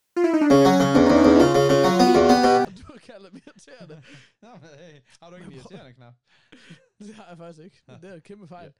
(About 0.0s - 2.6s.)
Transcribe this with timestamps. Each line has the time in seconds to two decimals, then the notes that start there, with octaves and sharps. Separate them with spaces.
0.16 F4
0.24 E4
0.33 D#4
0.41 D4
0.50 C#3 C#4
0.65 F#3
0.80 C#3
0.94 E2 D4
1.06 D#4
1.10 E2
1.17 D#4
1.25 E2 E4
1.39 C#3 F4
1.55 C#3
1.69 C#3
1.84 F#3 F4
2.00 B3
2.07 F#4
2.15 E2
2.29 B3 G4
2.44 B2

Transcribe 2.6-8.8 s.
Og du har kaldt ham irriterende. Nå, men hey, har du ikke en irriterende knap? det har jeg faktisk ikke. Men det er et kæmpe fejl.